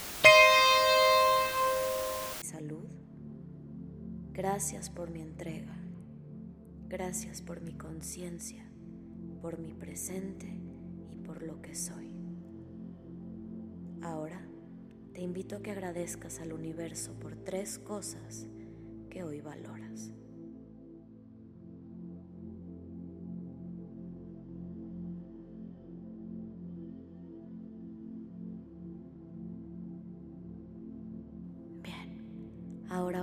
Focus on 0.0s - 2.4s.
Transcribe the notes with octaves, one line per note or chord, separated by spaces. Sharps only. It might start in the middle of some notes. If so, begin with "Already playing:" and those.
C5 D#5 C7 D#7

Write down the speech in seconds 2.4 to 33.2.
salud. Gracias por mi entrega. Gracias por mi conciencia, por mi presente y por lo que soy. Ahora te invito a que agradezcas al universo por tres cosas que hoy valoras. Ahora